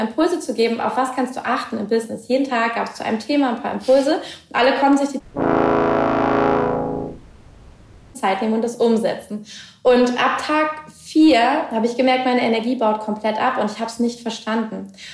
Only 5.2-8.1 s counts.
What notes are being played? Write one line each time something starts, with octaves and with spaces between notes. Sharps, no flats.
A1 E2 C#3 E3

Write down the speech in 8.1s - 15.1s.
Zeit nehmen und das umsetzen. Und ab Tag vier habe ich gemerkt, meine Energie baut komplett ab und ich habe es nicht verstanden.